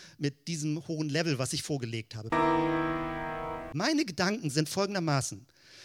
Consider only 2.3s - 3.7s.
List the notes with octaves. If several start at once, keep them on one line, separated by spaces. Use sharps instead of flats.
D#3 B3 E4 A#5 D6 A#6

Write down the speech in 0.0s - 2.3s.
mit diesem hohen Level, was ich vorgelegt habe.